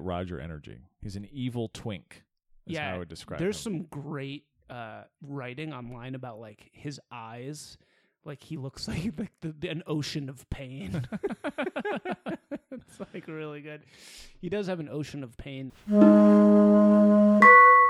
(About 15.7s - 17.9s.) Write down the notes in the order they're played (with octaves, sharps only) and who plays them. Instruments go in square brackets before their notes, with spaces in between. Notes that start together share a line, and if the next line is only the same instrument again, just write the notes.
[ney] G#3
[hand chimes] D#4
[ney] B4 [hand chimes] C#6 B6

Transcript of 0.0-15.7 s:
Rodger energy. He's an evil twink. How I would describe it. There's him. some great uh, writing online about like his eyes. Like he looks like, like the, the- an ocean of pain. it's like really good. He does have an ocean of pain